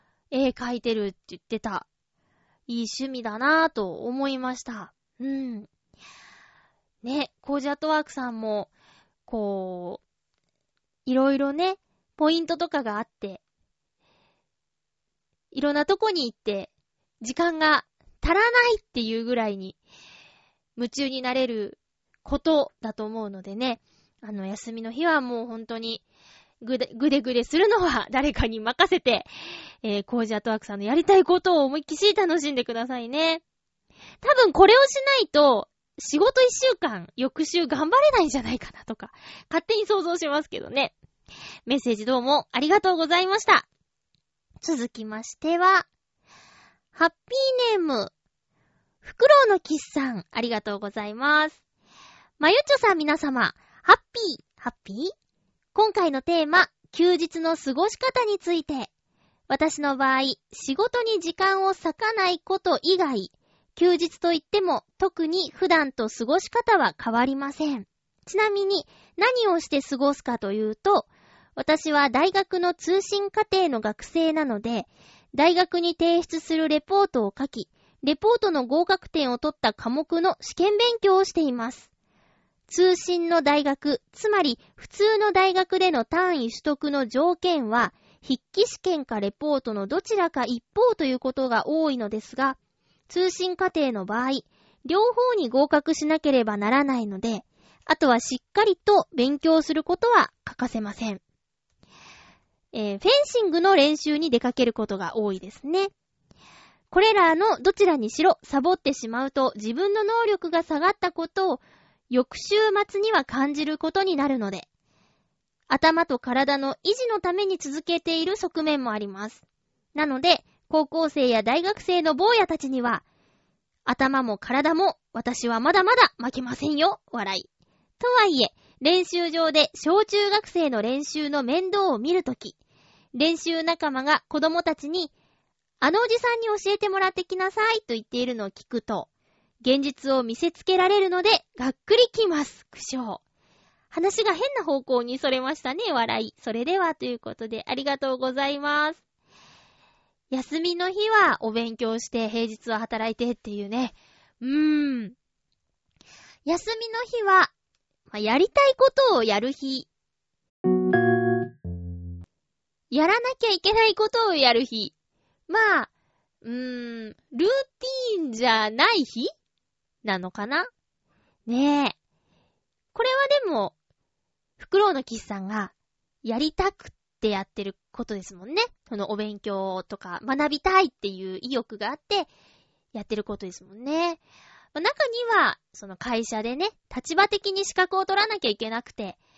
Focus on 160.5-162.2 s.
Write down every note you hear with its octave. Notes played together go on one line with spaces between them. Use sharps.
F#3 B3 F#4
A#2 A#3 F4 F#4 F5 G#6
F2